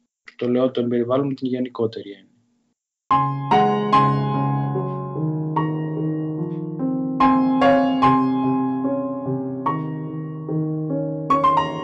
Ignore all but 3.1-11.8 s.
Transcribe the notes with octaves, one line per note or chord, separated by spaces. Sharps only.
C#3 G#5 C6
G#3 F#5 A#5
C#3 G#5 C6
C#3
F#3
D#3
D#3 A#5 C#6
D#3
F3
C4
C4 G#5 C6
C4 C#5 F5
C3 G#5 C6
C3
C#4
C3
D#3 A#5 C#6
D#3
D#3
C#4
C#4 C#6
C6
A#5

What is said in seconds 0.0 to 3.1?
το λέω τον περιβάλλον την γενικότερη έννοια.